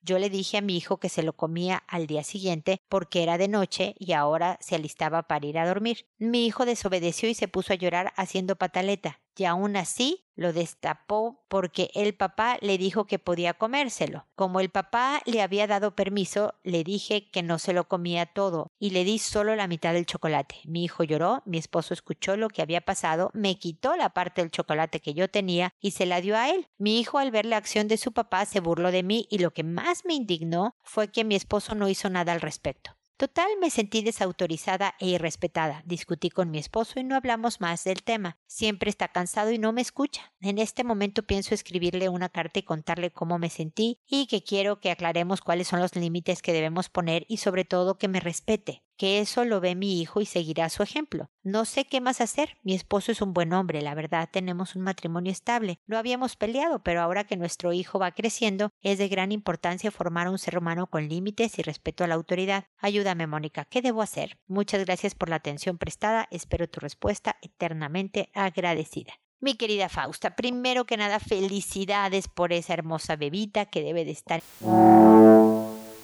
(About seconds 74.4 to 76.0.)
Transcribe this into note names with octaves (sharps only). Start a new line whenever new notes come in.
A2 F#3
A3